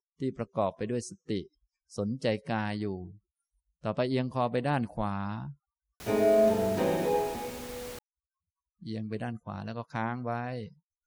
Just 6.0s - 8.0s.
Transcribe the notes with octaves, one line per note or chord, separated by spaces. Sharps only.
G#3 A3 C4 D#4
G2 B2 A4
E3 F#3 G3 B3 C4 D#4
G#4 B4 G#5
B3